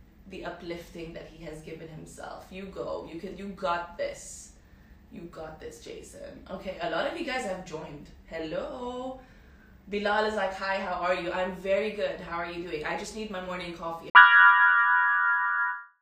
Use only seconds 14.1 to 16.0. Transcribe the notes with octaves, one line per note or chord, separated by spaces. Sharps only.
B5 D6 F6 F#6 G#6 A#6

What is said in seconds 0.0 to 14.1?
the uplifting that he has given himself. You go. You can. You got this you got this, Jason. Okay, a lot of you guys have joined. Hello. Bilal is like, hi, how are you? I'm very good. How are you doing? I just need my morning coffee.